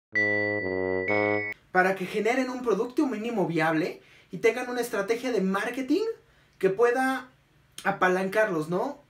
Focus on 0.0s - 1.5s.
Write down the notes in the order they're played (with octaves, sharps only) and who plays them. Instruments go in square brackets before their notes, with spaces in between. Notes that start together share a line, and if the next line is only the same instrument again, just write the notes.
[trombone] G#2 [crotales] B6
[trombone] F#2
[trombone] G#2 [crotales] C#7